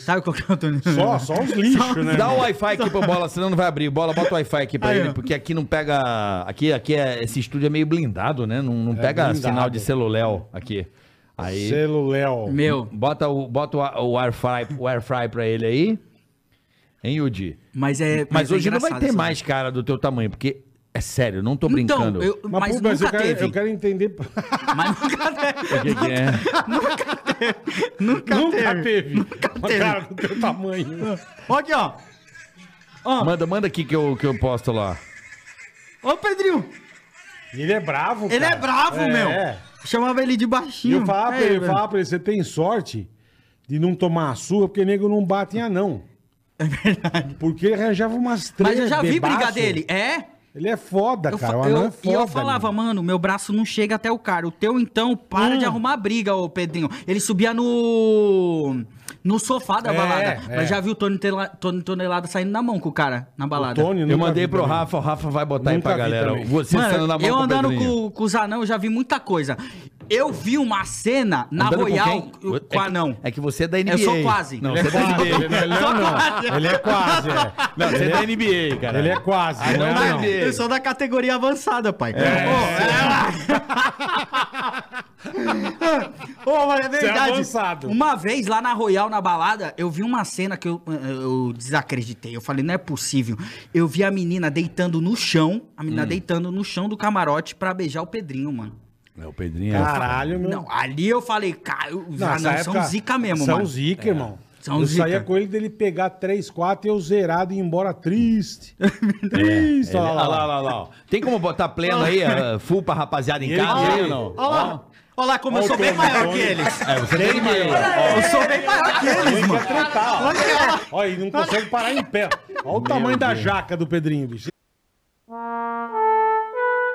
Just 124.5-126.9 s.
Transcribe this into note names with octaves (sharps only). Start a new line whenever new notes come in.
A#3
A4
B4